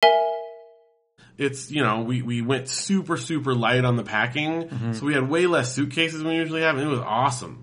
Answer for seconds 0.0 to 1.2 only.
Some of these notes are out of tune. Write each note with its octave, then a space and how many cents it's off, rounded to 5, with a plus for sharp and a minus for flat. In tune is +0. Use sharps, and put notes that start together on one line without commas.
A#4 +0 E5 +0 G#5 +0